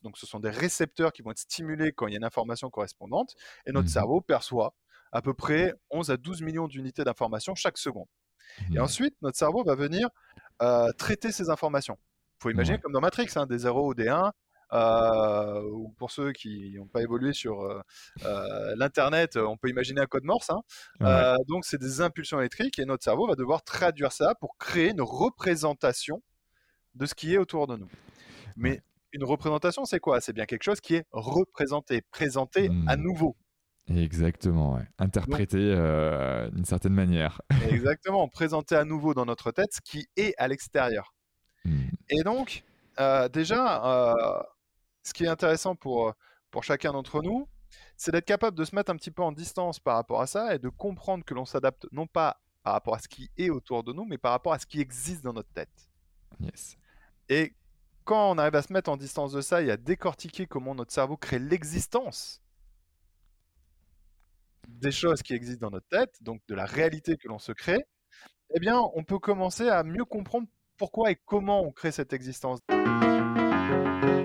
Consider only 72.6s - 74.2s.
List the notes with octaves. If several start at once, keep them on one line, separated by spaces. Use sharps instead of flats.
G#3 D#4 F#4
A#2
A#3 E4
A#2
A#3 E4
F#2
C#3 F#3
F#2
C#3 F#3